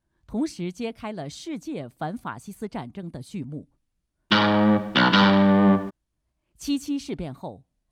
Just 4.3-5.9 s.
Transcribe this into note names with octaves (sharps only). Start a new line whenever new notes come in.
G#2
B1
G2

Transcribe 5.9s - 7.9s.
七七事变后，